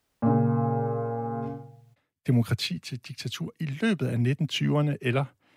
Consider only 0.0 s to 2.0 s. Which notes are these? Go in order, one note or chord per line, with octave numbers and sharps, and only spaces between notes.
A#2 C#3